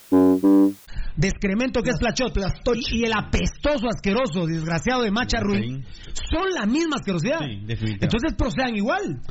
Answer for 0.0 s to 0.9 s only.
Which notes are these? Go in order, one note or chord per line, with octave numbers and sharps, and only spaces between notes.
F#2
G2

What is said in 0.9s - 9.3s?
de excremento que es plachot, y, y el apestoso, asqueroso, desgraciado de Macha Ruiz, son la misma asquerosidad. Entonces procedan igual.